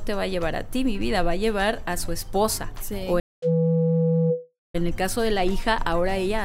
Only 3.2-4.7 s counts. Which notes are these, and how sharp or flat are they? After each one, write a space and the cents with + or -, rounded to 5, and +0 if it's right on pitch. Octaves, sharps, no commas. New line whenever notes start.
E3 -5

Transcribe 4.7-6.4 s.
en el caso de la hija, ahora ella